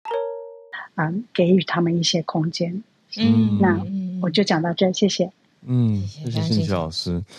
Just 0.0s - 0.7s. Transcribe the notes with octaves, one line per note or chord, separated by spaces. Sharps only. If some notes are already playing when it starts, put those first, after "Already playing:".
A#4 C#5 A5 A#5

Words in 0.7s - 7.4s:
嗯，嗯给予他们一些空间。嗯，那我就讲到这，谢谢。嗯，谢谢信奇老师。